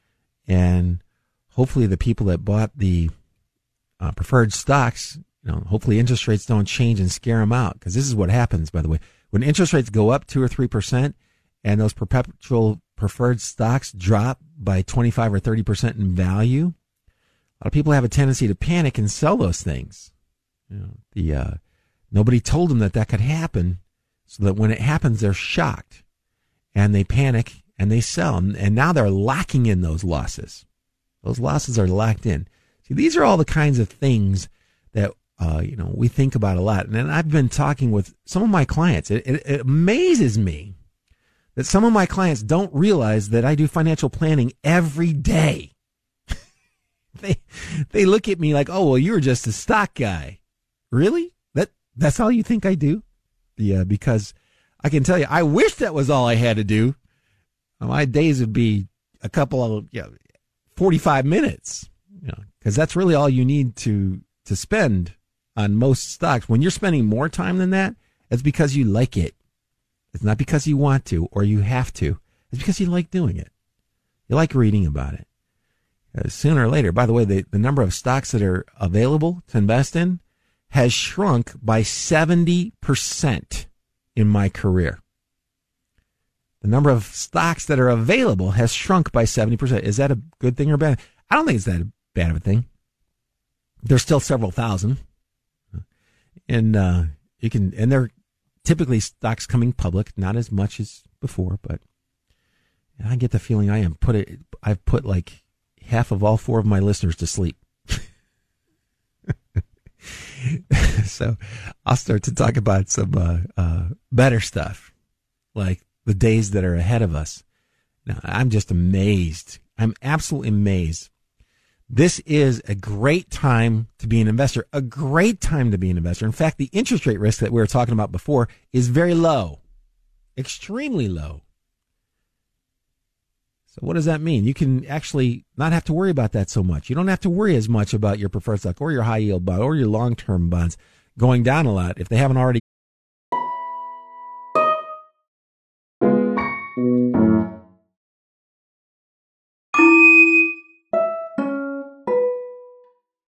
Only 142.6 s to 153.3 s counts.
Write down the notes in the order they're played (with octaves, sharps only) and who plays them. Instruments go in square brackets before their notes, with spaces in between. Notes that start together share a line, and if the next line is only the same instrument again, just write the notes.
[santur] B5
D#5
[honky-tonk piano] G#3 B3 F4
C#6 A#6 C#7
[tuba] B2
[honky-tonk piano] F#2 [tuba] A2
[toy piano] E4 D6 [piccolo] D#7
[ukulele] E5
C#4
B4